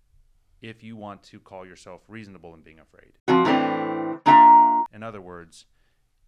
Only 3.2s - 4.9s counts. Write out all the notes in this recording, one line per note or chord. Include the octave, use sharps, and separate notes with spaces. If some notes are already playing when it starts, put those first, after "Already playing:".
F3 C4 F#4
A2 E3 A3 C4 D4
A#3 D4 F4 E5 F#5 A#5